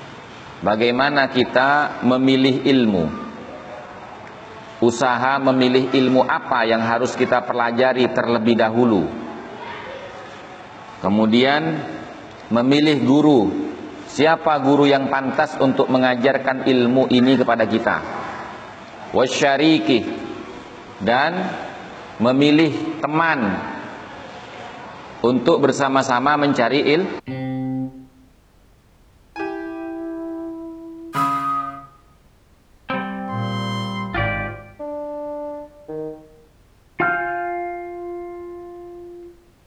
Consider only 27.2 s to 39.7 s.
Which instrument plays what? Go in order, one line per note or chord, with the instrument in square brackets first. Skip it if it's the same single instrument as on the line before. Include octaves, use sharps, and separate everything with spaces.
[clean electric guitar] C3 C4
[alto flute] E4 [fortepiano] G4 G#5
[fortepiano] C#3 B5 E6 [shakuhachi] D#6
[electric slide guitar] G3 C4
[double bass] A#2 [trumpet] C6
[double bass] G#1 [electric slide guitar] F4 G4 D5
[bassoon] D4
D#3
[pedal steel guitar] F4 F5 G#5 F6 G6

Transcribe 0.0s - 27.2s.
bagaimana kita memilih ilmu usaha memilih ilmu apa yang harus kita pelajari terlebih dahulu. Kemudian memilih guru. Siapa guru yang pantas untuk mengajarkan ilmu ini kepada kita? Wasyariki dan memilih teman untuk bersama-sama mencari il